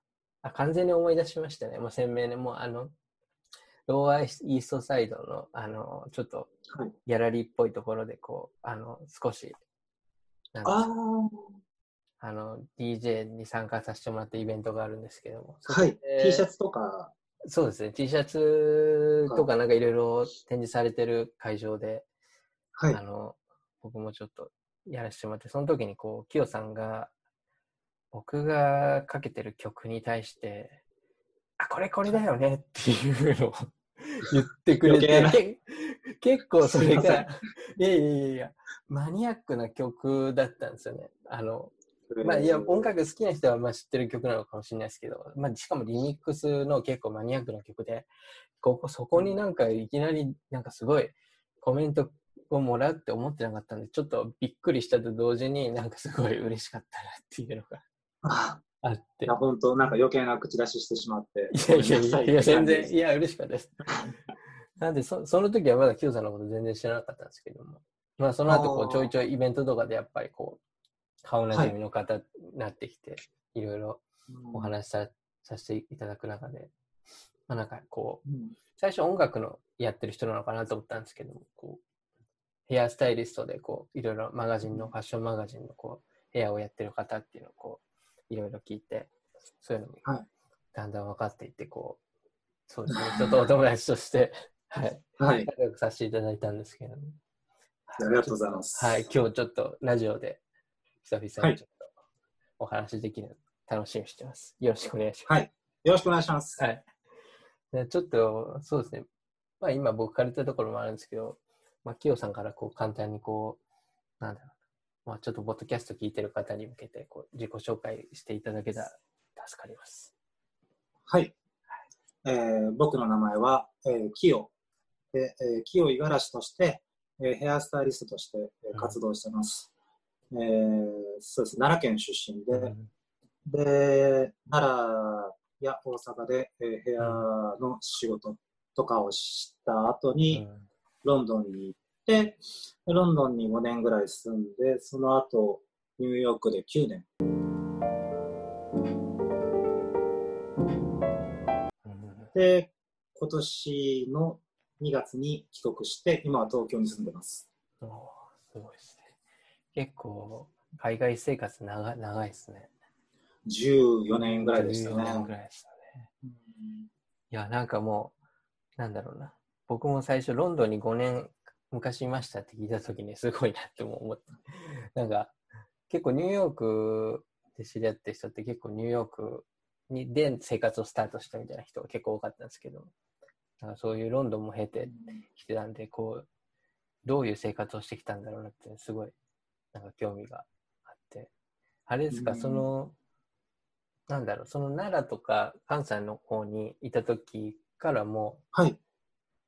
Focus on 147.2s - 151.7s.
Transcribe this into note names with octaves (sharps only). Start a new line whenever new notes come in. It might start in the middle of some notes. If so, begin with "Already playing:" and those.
Already playing: F2 D3 A3 D4 G4 A#4
D5 F5
A4
G2 F3 A3 C#4 A4
G4 A#4
A#4 D5
A4
G4
A4
A4
G4 A#4
E1 D2 C#3 F3
C#5 E5
E5 G5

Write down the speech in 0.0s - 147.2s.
あ完全に思い出しましたね。もう鮮明ね。もうあの、ローアイーストサイドの、あの、ちょっとはい、ギャラリーっぽいところで、こう、あの、少し、なんか あ、あの、DJ に参加させてもらったイベントがあるんですけども。はい。T シャツとか、そうですね。T シャツとかなんかいろいろ展示されてる会場で、はいあ。の、僕もちょっとやらせてもらって、その時にこう、キヨさんが、僕がかけてる曲に対して、あ、これこれだよねっていうのを言ってくれて。結構それが、いやいやいやいや、マニアックな曲だったんですよね。あの、まあ、いや、音楽好きな人はまあ知ってる曲なのかもしれないですけど、まあ、しかもリミックスの結構マニアックな曲で、ここ、そこになんかいきなりなんかすごいコメントをもらうって思ってなかったんで、ちょっとびっくりしたと同時になんかすごい嬉しかったなっていうのが。あ あって。いや、本当なんか余計な口出ししてしまって。いやいやいやいや、全然、いや。や、嬉しかったです。なんで、そその時はまだキヨさんのこと全然知らなかったんですけども、まあその後こうちょいちょいイベントとかでやっぱりこう、顔なじみの方になってきて、いろいろお話しささせていただく中で、まあなんかこう、うん最初音楽のやってる人なのかなと思ったんですけども、こう、ヘアスタイリストでこう、いろいろマガジンの、ファッションマガジンのこう、ヘアをやってる方っていうのをこう、いろいろ聞いて、そういうのもはいだんだん分かっていって、こう、そうですね、 ちょっとお友達として、はい、はい。仲良くさせていただいたんですけども。ありがとうございます。はい、今日ちょっとラジオで久々はいにちょっとお話できるの楽しみにしてます。よろしくお願いします。はい。よろしくお願いします。はい。でちょっと、そうですね。まあ今僕から言ったところもあるんですけど、まあ、キヨさんからこう簡単にこう、なんだろうな。まあちょっとポッドキャスト聞いてる方に向けてこう自己紹介していただけたら助かります。はい。えー僕の名前は、えー、キヨ。で、えー、キヨ五十嵐として、えーヘアスタイリストとして、えー活動してます。えーそうです。奈良県出身で、うんで、奈良や大阪で、えーヘアの仕事とかをした後に、ロンドンに行って、ロンドンに5年ぐらい住んで、その後、ニューヨークで9年。